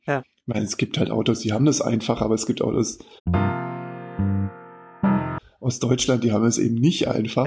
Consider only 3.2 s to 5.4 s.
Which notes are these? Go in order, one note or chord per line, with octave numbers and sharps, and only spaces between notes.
F2
G2 C3 F3 A#3 F4
G2
F2 C3 D#3 G3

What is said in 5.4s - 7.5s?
aus Deutschland, die haben es eben nicht einfach.